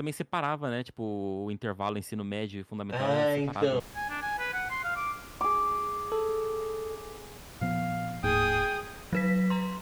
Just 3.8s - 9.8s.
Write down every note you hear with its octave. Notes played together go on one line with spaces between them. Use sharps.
G#5
D4
G#5
B4
F#5
C6
F5
D6
G#4 D6
A4
A#2 F3 B3 F5
D1 G#2 A#3 G#4 G5 D#6
F#3 B4 B6
A#5 C6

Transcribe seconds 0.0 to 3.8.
também separava, né? Tipo, o intervalo ensino médio e fundamental É, separado, então.